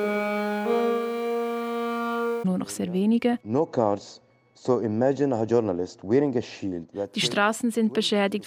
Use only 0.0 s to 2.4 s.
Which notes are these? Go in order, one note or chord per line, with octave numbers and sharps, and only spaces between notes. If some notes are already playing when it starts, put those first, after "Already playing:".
Already playing: G#3
A#3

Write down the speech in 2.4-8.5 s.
nur noch sehr wenige. No cars, die Straßen sind beschädigt